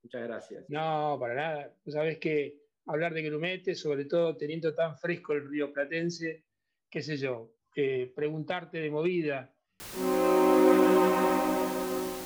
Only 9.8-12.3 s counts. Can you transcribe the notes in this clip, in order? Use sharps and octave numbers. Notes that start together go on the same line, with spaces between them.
F#3 C4 D#4